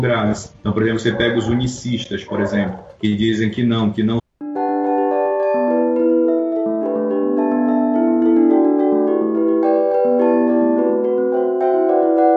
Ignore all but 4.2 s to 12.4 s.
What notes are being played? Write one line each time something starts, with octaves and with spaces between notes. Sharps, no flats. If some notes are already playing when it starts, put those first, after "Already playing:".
D4
G4 B4 F#5 A5
D4
G4 B4 F#5 A5
G4
D5 A5
G4
D5 A5
B3
E4 B4
B3
E4 B4
E4
A4 E5
E4
A4 E5
A3
D4 G4 B4
A3
D4 G4 B4
B3
D4 A4 E5 A5
B3
D4 A4 E5 A5
B3
E4 A4
B3
E4 A4
D4
F#4 A4 D5 G5
D4
F#4 A4 D5 G5
A3
E4 G4 B4
A3
E4 G4 B4
G4
B4 D5 G5
G4
B4 D5 G5
B3
E4 G4 D5 A5
B3
E4 G4 D5 A5
A3
C4 F#4 B4
A3
C4 F#4 B4
C4
F#4 C5 E5 G5
C4
F#4 C5 E5 G5
E4
B4 D5 F#5
E4
B4 D5 F#5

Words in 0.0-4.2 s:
graça. Então, por exemplo, você pega os unicistas, por exemplo, que dizem que não, que não